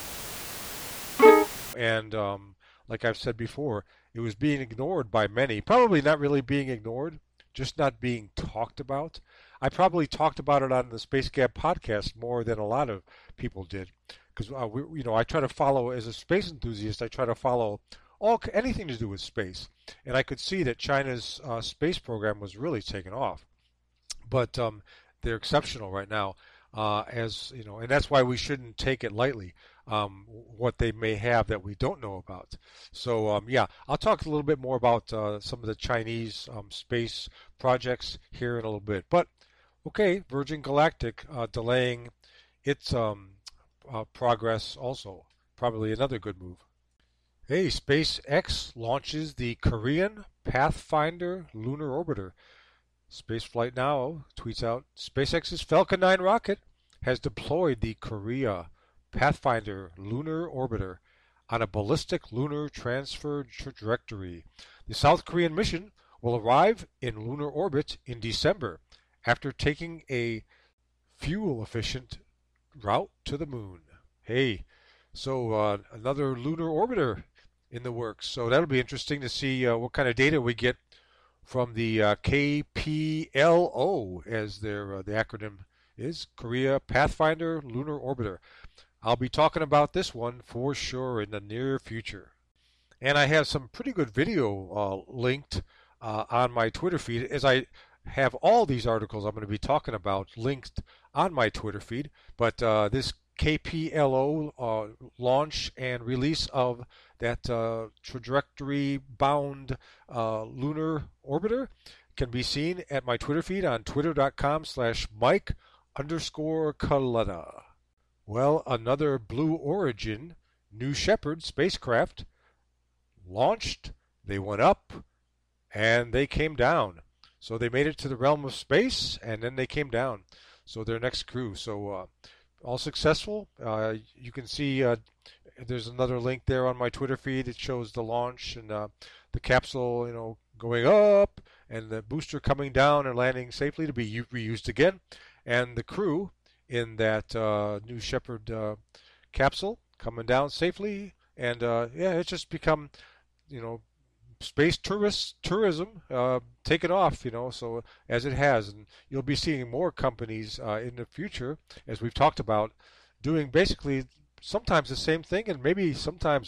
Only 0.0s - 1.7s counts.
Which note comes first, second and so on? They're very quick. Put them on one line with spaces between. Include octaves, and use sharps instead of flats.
C#4 A4 D#4 G#4